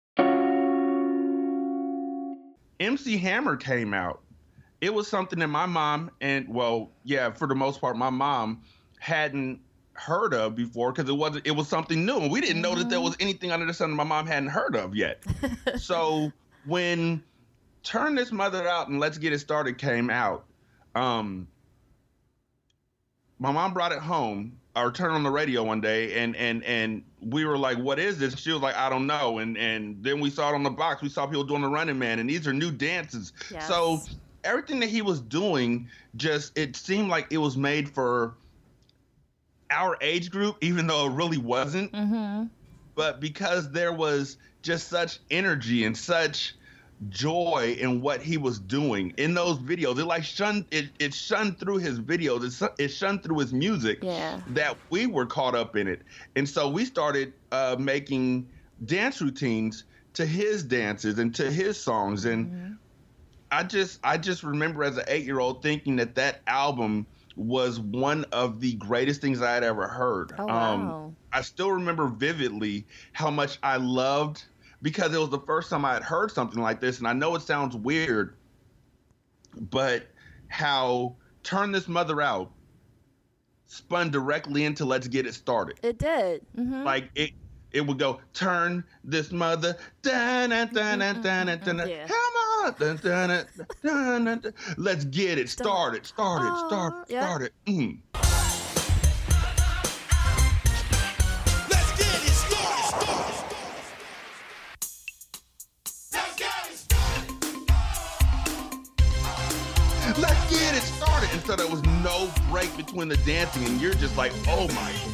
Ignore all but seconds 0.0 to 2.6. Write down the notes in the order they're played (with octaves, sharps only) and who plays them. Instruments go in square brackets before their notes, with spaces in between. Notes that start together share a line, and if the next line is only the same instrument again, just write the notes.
[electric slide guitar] C#4 F4 F#4 C#5